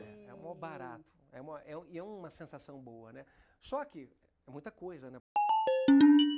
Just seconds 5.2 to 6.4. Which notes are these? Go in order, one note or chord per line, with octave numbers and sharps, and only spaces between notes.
G#5
A5
C5
C#4
D4
F#7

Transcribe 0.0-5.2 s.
Sim. É um maior barato. É uma, é, é uma sensação boa, né? Só que é muita coisa, né?